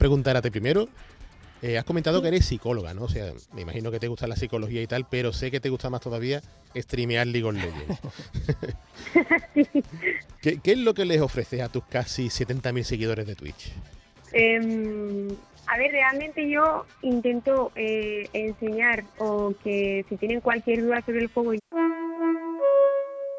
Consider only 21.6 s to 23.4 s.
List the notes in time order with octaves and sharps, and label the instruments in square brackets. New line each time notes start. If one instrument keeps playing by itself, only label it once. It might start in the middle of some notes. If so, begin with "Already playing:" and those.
[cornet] E4
E4
C#5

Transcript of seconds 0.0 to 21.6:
preguntar a ti primero. Eh, has comentado que eres psicóloga, ¿no? O sea, me imagino que te gusta la psicología y tal, pero sé que te gusta más todavía streamear League of Legends. ¿Qué, ¿Qué, es lo que les ofreces a tus casi 70.000 seguidores de Twitch? Eh, a ver, realmente yo intento eh, enseñar o que si tienen cualquier duda sobre el juego y